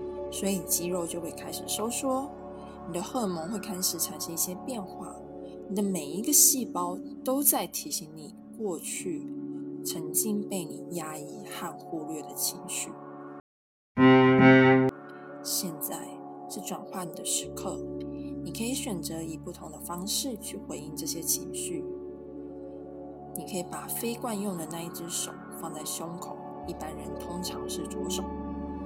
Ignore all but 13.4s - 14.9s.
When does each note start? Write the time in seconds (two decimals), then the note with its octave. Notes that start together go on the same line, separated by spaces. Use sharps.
13.98 C3
14.39 C3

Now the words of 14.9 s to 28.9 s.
现在是转换的时刻。你可以选择以不同的方式去回应这些情绪。你可以把非惯用的那一只手放在胸口，一般人通常是左手，